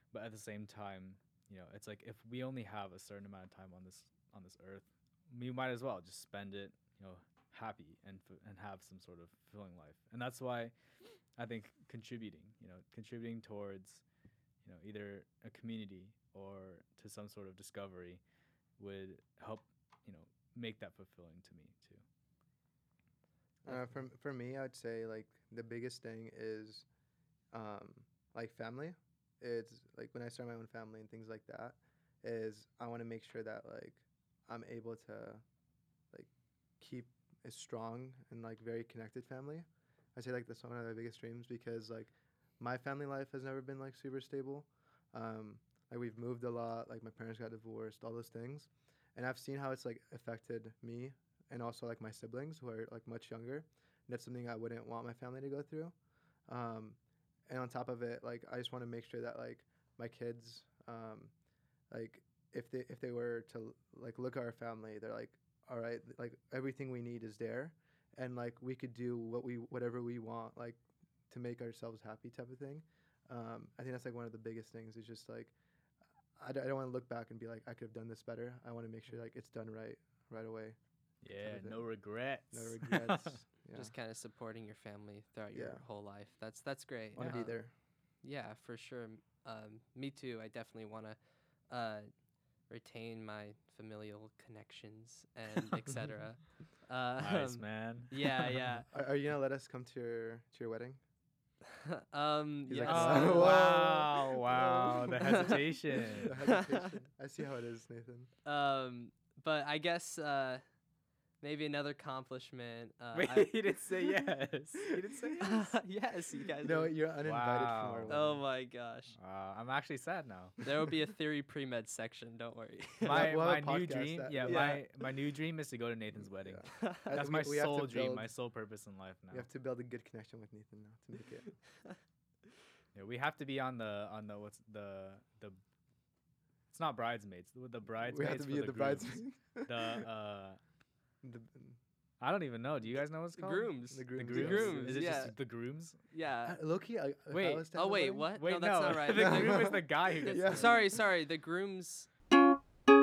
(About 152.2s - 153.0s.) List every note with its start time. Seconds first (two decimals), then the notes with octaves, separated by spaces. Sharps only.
152.31 C#4 F4
152.88 C#4 G#4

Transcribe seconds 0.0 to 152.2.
But at the same time you know it's like if we only have a certain amount of time on this on this earth we might as well just spend it you know happy and f- and have some sort of fulfilling life. And that's why i think contributing you know contributing towards you know either a community or to some sort of discovery would help you know make that fulfilling to me too Uh, for for me, I'd say like the biggest thing is, um, like family. It's like when I start my own family and things like that. Is I want to make sure that like I'm able to, like, keep a strong and like very connected family. I say like that's one of my biggest dreams because like my family life has never been like super stable. Um, like we've moved a lot. Like my parents got divorced, all those things, and I've seen how it's like affected me and also like my siblings who are like much younger. And that's something I wouldn't want my family to go through. Um, and on top of it, like I just want to make sure that like my kids, um, like if they if they were to like look at our family, they're like, all right, like everything we need is there, and like we could do what we whatever we want, like to make ourselves happy type of thing. Um, I think that's like one of the biggest things. Is just like I, d- I don't want to look back and be like I could have done this better. I want to make sure like it's done right right away. yeah no regrets No regrets. yeah. Just kind of supporting your family throughout your Yeah. whole life. That's that's great. want to Um, be there. Yeah, for sure. Um, me too. I definitely want to uh, retain my familial connections and etc. uh, nice man Yeah, yeah. Are, are you gonna let us come to your to your wedding? um, He's yes. like, oh wow wow the The hesitation hesitation. I see how it is, Nathan. um, but I guess uh, maybe another accomplishment. Uh, Wait, I- he didn't say yes. He didn't say yes. yes, you guys. No, are- you're uninvited from our Wow. Oh my gosh. Uh, I'm actually sad now. There will be a theory pre med section. Don't worry. My, We'll my new dream, that- yeah, Yeah. my my new dream is to go to Nathan's wedding. Uh, That's we- my we have to sole dream, my sole purpose in life now. We have to build a good connection with Nathan now to make it. Yeah, we have to be on the on the what's the the. It's not bridesmaids. The, the bridesmaids. we have to for be the the grooms. bridesmaid. The uh, the, I don't even know. Do you guys know what's The called? grooms. the The grooms. The grooms, Is it yeah. just the grooms? Yeah. Uh, Loki. I, if I Wait, Oh wait, what? Wait, no, that's no. not right. the groom is the guy who gets. Yeah. married. sorry, sorry. The grooms.